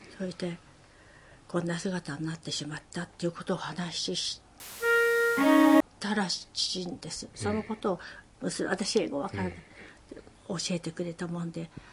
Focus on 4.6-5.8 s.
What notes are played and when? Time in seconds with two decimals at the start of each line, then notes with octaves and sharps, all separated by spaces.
4.81 A#4
5.37 C#4 D#4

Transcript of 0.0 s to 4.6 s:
それでこんな姿になってしまったっていうことを話し